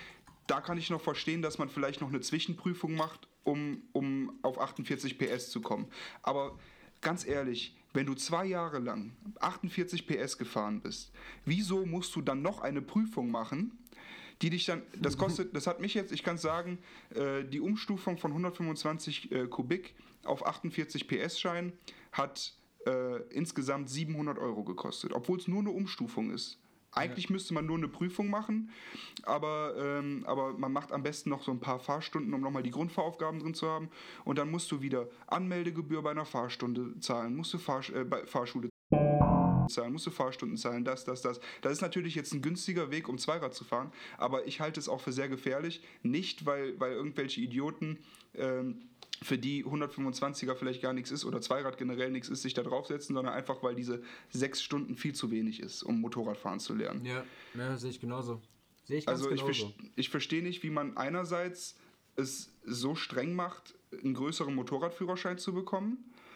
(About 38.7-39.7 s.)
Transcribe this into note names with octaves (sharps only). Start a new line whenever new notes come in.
D3
F1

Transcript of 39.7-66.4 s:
zahlen, musst du Fahrstunden zahlen, das, das, das. Das ist natürlich jetzt ein günstiger Weg, um Zweirad zu fahren, aber ich halte es auch für sehr gefährlich. Nicht, weil, weil irgendwelche Idioten. Ähm, für die 125er vielleicht gar nichts ist oder Zweirad generell nichts ist, sich da draufsetzen, sondern einfach, weil diese sechs Stunden viel zu wenig ist, um Motorradfahren zu lernen. Ja, ja sehe ich genauso. Sehe ich ganz also genauso. ich, ich verstehe nicht, wie man einerseits es so streng macht, einen größeren Motorradführerschein zu bekommen,